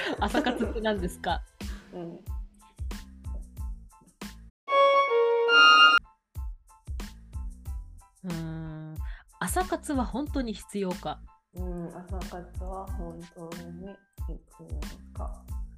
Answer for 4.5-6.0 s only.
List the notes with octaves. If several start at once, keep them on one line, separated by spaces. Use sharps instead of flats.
C#5 C#6
A#4
D#6 F6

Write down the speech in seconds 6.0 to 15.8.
うーん。朝活は本当に必要か？うん、朝活は本当に必要か。